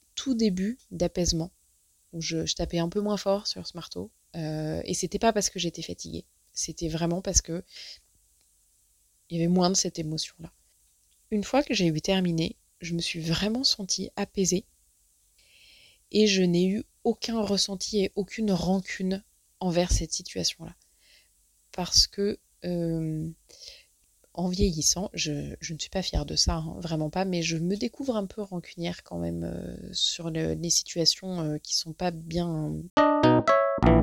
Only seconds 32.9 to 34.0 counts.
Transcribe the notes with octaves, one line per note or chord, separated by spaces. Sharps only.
D4 D#5
B2 D#4
C#5 E5
A#1 E3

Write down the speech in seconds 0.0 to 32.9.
tout début d'apaisement où je, tapais un peu moins fort sur ce marteau. Euh, et c'était pas parce que j'étais fatiguée, c'était vraiment parce que il y avait moins de cette émotion-là. Une fois que j'ai eu terminé, je me suis vraiment sentie apaisée et je n'ai eu aucun ressenti et aucune rancune envers cette situation-là. Parce que euh, en vieillissant, je, ne suis pas fière de ça, hein, vraiment pas, mais je me découvre un peu rancunière quand même euh, sur les situations euh, qui sont pas bien,